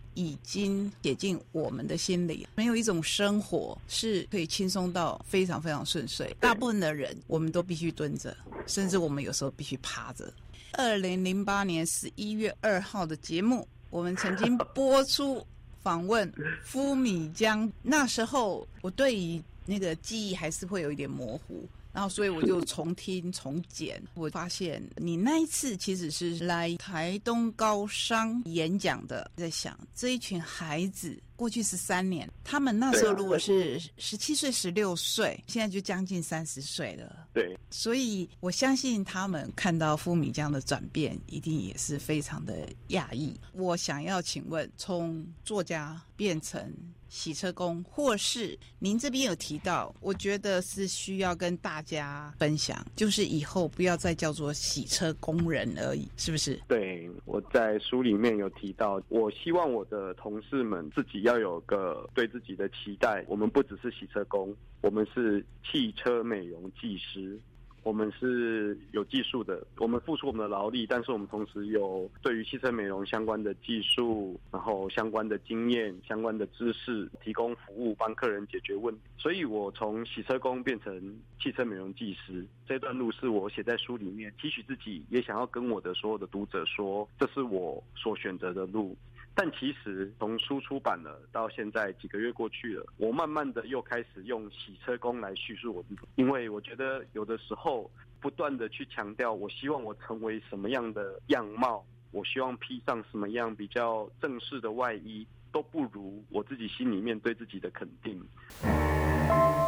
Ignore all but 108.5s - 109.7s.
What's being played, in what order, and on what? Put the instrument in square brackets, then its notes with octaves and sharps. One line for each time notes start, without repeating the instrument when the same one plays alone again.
[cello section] D#2 D3
[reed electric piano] E5 C6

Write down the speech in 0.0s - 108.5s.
已经写进我们的心里，没有一种生活是可以轻松到非常非常顺遂。大部分的人，我们都必须蹲着，甚至我们有时候必须趴着。二零零八年十一月二号的节目，我们曾经播出访问夫米江。那时候我对于那个记忆还是会有一点模糊，然后所以我就重听重剪，我发现你那一次其实是来台东高商演讲的，在想这一群孩子过去十三年，他们那时候如果是十七岁、十六岁，现在就将近三十岁了。对，所以我相信他们看到富米这样的转变，一定也是非常的讶异。我想要请问，从作家变成洗车工，或是您这边有提到，我觉得是需要跟大家分享，就是以后不要再叫做洗车工人而已，是不是？对，我在书里面有提到，我希望我的同事们自己要有个对自己的期待，我们不只是洗车工，我们是汽车美容技师。我们是有技术的，我们付出我们的劳力，但是我们同时有对于汽车美容相关的技术，然后相关的经验、相关的知识，提供服务，帮客人解决问题。所以我从洗车工变成汽车美容技师，这段路是我写在书里面，期许自己也想要跟我的所有的读者说，这是我所选择的路。但其实从书出版了到现在几个月过去了，我慢慢的又开始用洗车工来叙述我自己，因为我觉得有的时候不断的去强调，我希望我成为什么样的样貌，我希望披上什么样比较正式的外衣，都不如我自己心里面对自己的肯定。